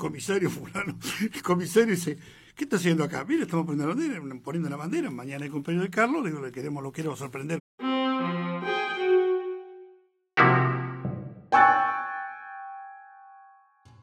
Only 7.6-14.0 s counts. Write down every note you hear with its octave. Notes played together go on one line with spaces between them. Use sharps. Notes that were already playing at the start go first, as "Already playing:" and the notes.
C4
F3
G#4 G5
F#4
C3 F3 A#3 E4 F#4 G4
G5 G#5 C#6 E6 F#6 A6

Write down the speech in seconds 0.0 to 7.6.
comisario fulano. El comisario dice, ¿Qué está haciendo acá? Mire, estamos poniendo la bandera, poniendo la bandera. Mañana el cumpleaños de Carlos, digo, le queremos, lo quiero sorprender